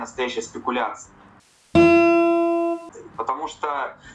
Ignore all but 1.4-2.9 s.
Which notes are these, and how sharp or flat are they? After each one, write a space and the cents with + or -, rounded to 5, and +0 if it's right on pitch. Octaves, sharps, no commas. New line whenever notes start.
E4 +45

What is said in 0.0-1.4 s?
настоящая спекуляция.